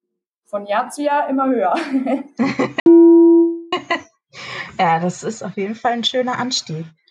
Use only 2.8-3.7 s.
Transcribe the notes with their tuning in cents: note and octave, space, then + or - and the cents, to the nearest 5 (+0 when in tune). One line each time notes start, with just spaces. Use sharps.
E4 +35